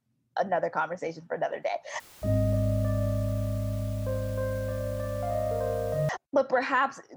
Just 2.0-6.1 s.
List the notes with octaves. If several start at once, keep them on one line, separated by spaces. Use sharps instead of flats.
G#1 G#2 G3 C4 D#5
D5
D5
C5
C5
D5
D5
F5
D#5
A#4
C5
D3 D#5